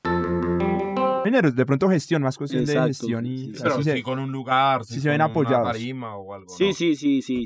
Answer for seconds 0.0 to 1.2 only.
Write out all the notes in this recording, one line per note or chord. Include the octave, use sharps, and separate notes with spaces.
F2 A4
F2
F2
G3
G3
C4